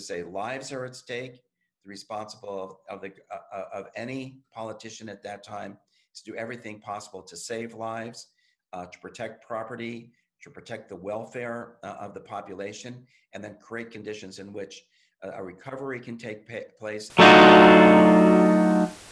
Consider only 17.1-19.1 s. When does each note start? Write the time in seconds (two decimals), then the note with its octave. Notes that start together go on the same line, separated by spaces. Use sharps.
17.19 F#3 A3 D4 D#4 F4 F#4